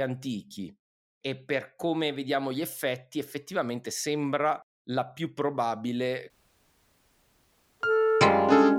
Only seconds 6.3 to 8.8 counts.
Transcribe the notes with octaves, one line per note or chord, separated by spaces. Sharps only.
A4 F6
F#2 G3 G#3 F4
C#4 D4 G#4 A4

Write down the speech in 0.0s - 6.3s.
antichi e per come vediamo gli effetti, effettivamente sembra la più probabile